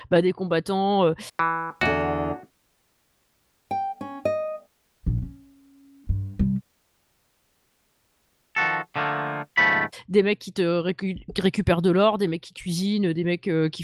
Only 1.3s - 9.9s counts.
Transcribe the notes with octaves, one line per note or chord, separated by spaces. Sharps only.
E3
E2 D3 F#4
G5
C#4
D#5
A#1 C#3
C#4
G2
C3 G3
D#3 F3 F#4 A4
D3 F3 A3 A#3
D#2 G#2 C#3 F3 A3 B5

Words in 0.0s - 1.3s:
bah, des combattants, euh,